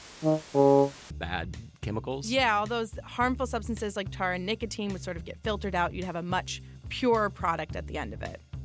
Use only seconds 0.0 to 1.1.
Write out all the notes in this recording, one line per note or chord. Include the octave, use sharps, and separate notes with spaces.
D#3
C#3